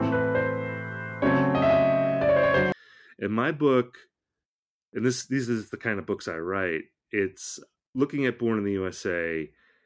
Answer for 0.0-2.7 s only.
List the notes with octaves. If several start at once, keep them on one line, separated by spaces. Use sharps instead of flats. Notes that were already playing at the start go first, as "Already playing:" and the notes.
Already playing: A2 E3 A3 C4
B4
C5
C#3 F#3 A3 C4 C#5
D#5
E5
D#5
D5
C#5
C5
C#5
D3 F#3 C5